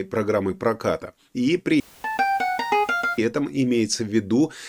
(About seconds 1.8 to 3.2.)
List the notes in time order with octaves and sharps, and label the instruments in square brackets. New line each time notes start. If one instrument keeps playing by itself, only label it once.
[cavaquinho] A5
G5
F#5
A#5
G#4
F5
F5